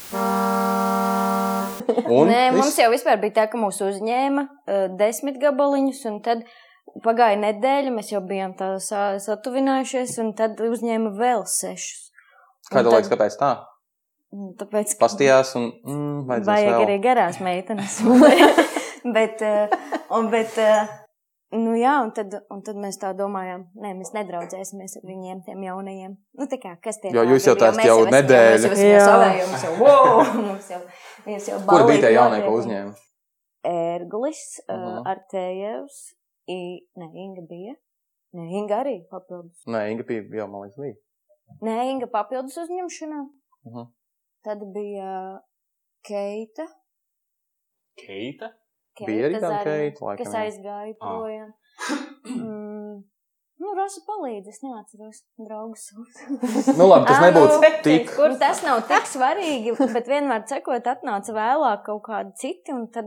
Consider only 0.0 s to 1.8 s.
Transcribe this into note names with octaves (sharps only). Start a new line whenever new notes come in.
G3 A#3